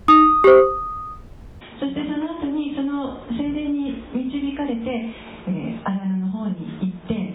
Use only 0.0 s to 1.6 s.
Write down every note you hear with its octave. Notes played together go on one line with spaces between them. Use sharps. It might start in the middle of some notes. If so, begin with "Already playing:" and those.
D#4 D#6
G4 C5